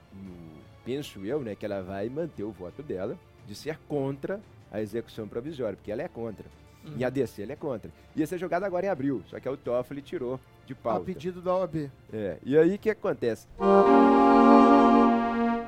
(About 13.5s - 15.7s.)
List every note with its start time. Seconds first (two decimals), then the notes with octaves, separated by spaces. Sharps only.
13.60 G3 F4 G4 A#4
13.86 A#3 C#4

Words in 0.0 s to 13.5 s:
no- penso eu, né, que ela vai manter o voto dela de ser contra a execução provisória, porque ela é contra. Em ADC ela é contra. Ia ser jogada agora em abril, só que o Toffoli tirou de A pauta. pedido da OAB. É, e aí o que acontece?